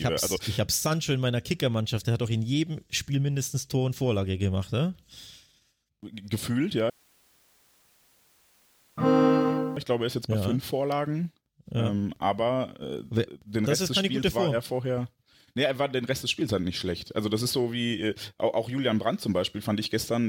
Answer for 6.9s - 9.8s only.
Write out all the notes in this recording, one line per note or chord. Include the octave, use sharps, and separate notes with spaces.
D#3 C4